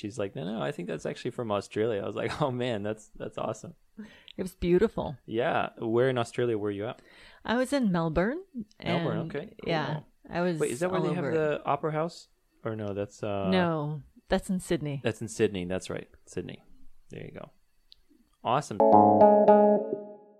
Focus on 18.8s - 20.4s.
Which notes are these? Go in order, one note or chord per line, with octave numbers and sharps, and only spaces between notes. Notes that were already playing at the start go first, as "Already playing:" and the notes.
Already playing: A3 C#4
G#2
G#3
G#3